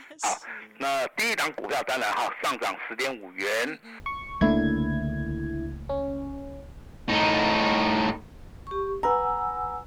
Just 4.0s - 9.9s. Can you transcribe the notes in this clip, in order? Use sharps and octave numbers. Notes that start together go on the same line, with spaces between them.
C#6
C#2 D3 A3 A#3 E4 G#6
C#4
A2 D#4
G4 C#6
B4 F#5 G#5 A#5 E6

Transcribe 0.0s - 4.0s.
好，那第一档股票当然哈上涨十点五元，